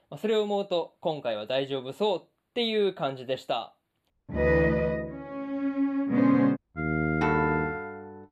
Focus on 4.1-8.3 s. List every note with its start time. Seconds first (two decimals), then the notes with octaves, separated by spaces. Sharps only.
4.32 D2 E3 B4 D#5
5.10 C#4
6.07 B2 D3 G#3 B3 C#4 C5
6.77 D#2 F5
7.21 G2 F#4 A4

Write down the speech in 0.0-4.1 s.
まあ、それを思うと今回は大丈夫そうっていう感じでした。